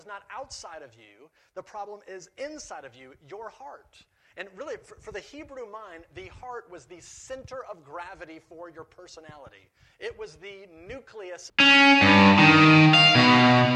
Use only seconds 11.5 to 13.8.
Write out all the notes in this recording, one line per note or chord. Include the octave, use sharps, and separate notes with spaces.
C#4
G2
D#3
F5
B2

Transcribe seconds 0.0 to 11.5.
not outside of you, the problem is inside of you, your heart. And really, for, for, the Hebrew mind, the heart was the center of gravity for your personality, it was the nucleus